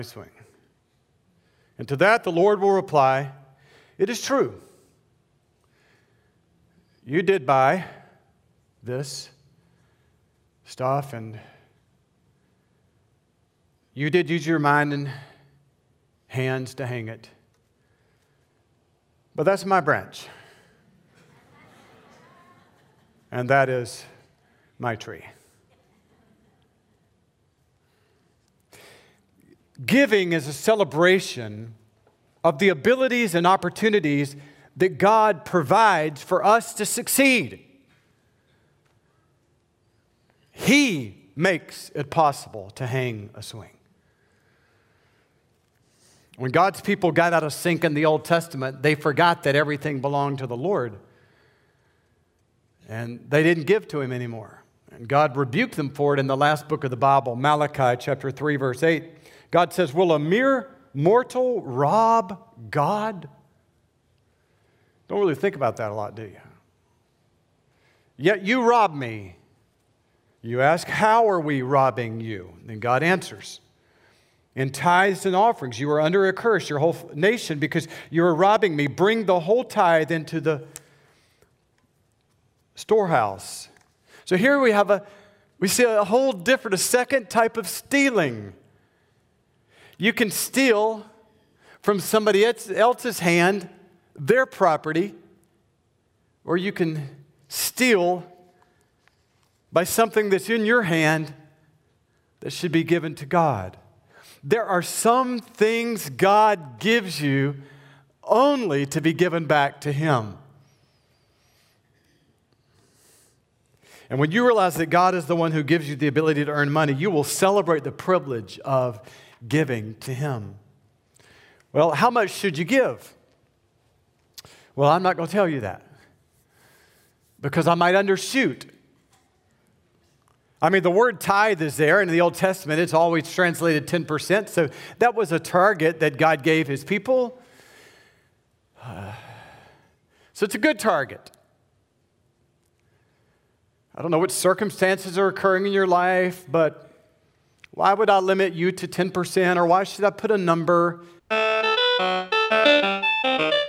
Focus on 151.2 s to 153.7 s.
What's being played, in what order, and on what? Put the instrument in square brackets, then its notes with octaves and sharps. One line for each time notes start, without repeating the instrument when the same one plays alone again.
[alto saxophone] A3
A4
B4
F#3
A4
A3
D4
G3
A5
C4
D#3
D5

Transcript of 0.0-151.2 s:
swing. And to that the Lord will reply, it is true. You did buy this stuff, and you did use your mind and hands to hang it. But that's my branch. and that is my tree. Giving is a celebration of the abilities and opportunities that God provides for us to succeed. He makes it possible to hang a swing. When God's people got out of sync in the Old Testament, they forgot that everything belonged to the Lord. And they didn't give to him anymore. And God rebuked them for it in the last book of the Bible, Malachi chapter 3, verse 8. God says, Will a mere mortal rob God? Don't really think about that a lot, do you? Yet you rob me. You ask, How are we robbing you? Then God answers, In tithes and offerings, you are under a curse, your whole nation, because you are robbing me. Bring the whole tithe into the storehouse. So here we have a we see a whole different, a second type of stealing. You can steal from somebody else's hand their property, or you can steal by something that's in your hand that should be given to God. There are some things God gives you only to be given back to Him. And when you realize that God is the one who gives you the ability to earn money, you will celebrate the privilege of giving to Him. Well, how much should you give? Well, I'm not going to tell you that because I might undershoot. I mean, the word tithe is there in the Old Testament. It's always translated 10%. So that was a target that God gave his people. So it's a good target. I don't know what circumstances are occurring in your life, but why would I limit you to 10% or why should I put a number?